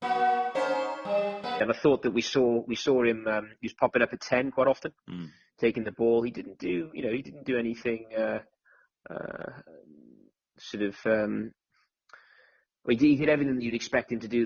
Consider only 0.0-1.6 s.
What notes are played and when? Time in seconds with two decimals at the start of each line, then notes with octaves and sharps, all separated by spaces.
0.02 A#3 F#4
0.55 C#4 D#4 C5
1.05 G3
1.44 A#3 B4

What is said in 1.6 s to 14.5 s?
And I thought that we saw we saw him. Um, he was popping up at ten quite often, mm. taking the ball. He didn't do, you know, he didn't do anything. Uh, uh, sort of. Um, well, he, did, he did everything that you'd expect him to do.